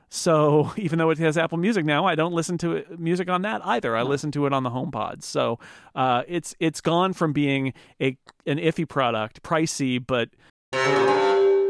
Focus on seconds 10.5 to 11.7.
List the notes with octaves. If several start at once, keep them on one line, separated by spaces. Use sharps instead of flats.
C3
C#3
A#2
G2